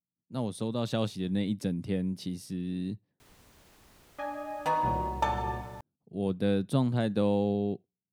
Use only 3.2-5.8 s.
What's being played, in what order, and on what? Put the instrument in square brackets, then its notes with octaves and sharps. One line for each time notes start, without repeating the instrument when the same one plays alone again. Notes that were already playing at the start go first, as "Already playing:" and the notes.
[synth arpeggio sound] D4 D#5 G#5
[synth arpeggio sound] D#3 [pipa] B3 D#4 F#4
[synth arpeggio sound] C2 A#2 F#3
[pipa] D3 A4 A5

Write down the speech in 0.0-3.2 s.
那我收到消息的那一整天，其实